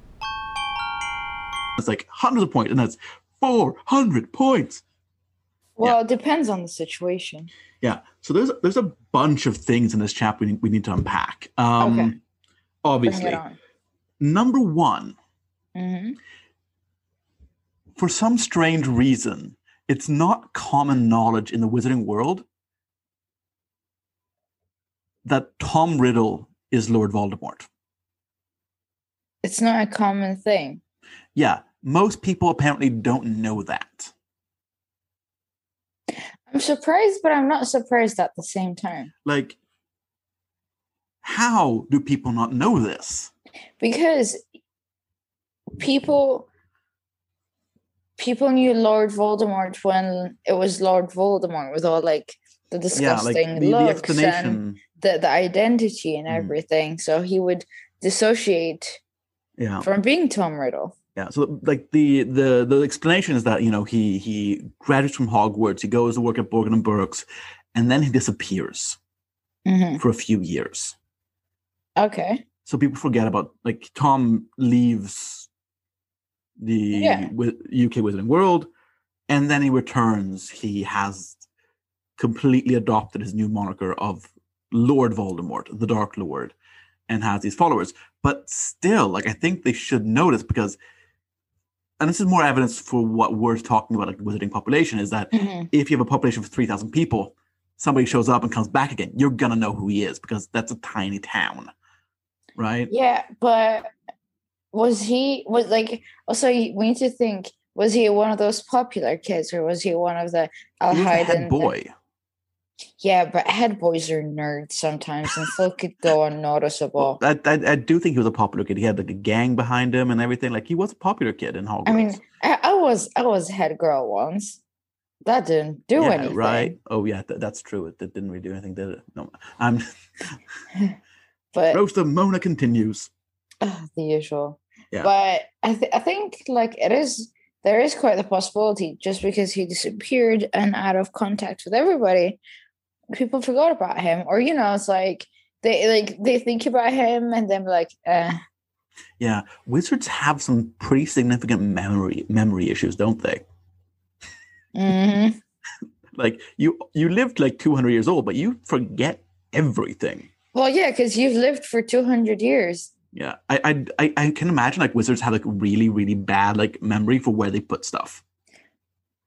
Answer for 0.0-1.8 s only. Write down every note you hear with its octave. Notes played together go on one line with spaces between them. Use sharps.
A5 C#6 G6
G#5 C#6 D7 G7
A#5 F6
C7 D7 F#7
C#6 C7 G7